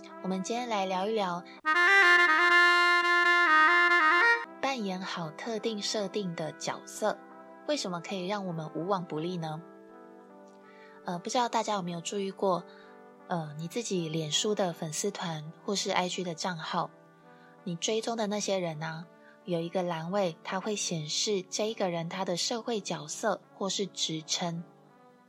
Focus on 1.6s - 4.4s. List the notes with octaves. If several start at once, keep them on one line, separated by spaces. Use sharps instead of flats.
D#4
F4
G4
F4
F4
D#4
F4
F4
F4
F4
D#4
F4
F4
D#4
F4
A#4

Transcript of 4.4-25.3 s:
扮演好特定设定的角色。为什么可以让我们无往不利呢？呃，不知道大家有没有注意过，呃，你自己脸书的粉丝团或是 IG 的账号，你追踪的那些人啊，有一个栏位，它会显示这一个人他的社会角色或是职称。